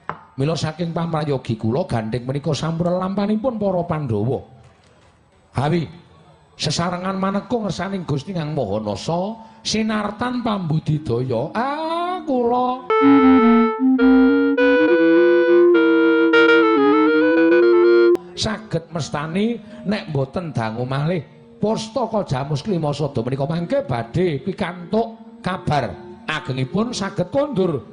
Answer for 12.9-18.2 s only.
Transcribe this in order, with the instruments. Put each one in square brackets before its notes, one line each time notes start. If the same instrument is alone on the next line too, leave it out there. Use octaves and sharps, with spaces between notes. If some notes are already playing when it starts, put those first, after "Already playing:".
Already playing: [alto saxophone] A4
[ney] C#4
C4
A#3
C4
[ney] C4 [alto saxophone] A#4
[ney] C#4
[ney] C#4 [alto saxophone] B4
[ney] D#4
[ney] F4 [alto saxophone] B4
[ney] E4
F4
F4
[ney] E4 [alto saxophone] A#4
[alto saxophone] A#4
A#4
A4
[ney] C#4 [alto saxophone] G#4
[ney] D4
[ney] D#4 [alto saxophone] A4
[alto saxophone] A#4
[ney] D#4
[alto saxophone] B4
[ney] E4
[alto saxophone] B4
[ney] F4 [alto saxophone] B4
[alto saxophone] A#4
A4
A#4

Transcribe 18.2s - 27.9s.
saged mestani nek boten dangu malih. Pustaka jamus klima sada menika mangke badhe pikantuk kabar agengipun saged kondur.